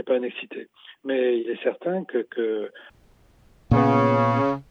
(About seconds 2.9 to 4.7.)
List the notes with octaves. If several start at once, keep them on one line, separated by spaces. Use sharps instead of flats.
A#2 C#3 B3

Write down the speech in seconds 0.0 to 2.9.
pas un excité. Mais il est certain que, que